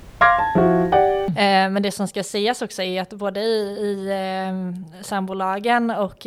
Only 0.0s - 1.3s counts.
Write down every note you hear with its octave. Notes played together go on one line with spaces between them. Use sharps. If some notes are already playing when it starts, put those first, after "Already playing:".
F5 C6 D6 F6 G#6 A#6
A5
F3 E4 F#4
G4 D5 F#5 G5